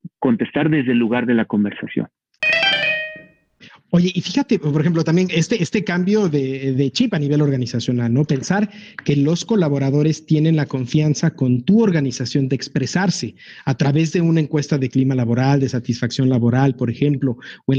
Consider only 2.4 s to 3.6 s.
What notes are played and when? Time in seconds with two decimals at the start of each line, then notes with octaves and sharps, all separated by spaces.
2.43 D#5
2.53 E5
2.63 G5
2.73 D5
2.83 D#5